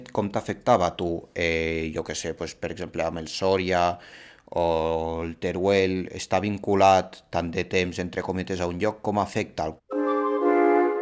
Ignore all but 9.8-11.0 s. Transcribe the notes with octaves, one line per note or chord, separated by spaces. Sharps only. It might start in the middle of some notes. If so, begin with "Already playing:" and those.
D4 G#4 C5 E6
D6
C6
D4 F4 G#4 B4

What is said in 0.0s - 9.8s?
com t'afectava a tu, eh, jo que sé, pues, per exemple, amb el Sòria o el Teruel, està vinculat tant de temps, entre cometes, a un lloc, com afecta el